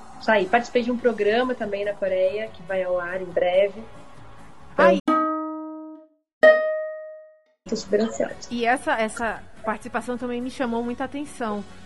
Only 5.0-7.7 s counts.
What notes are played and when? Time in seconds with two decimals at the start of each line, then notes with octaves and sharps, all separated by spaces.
5.08 D#4
6.43 D#5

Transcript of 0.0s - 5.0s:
sair. Participei de um programa também na Coreia, que vai ao ar em breve. Então, Ai.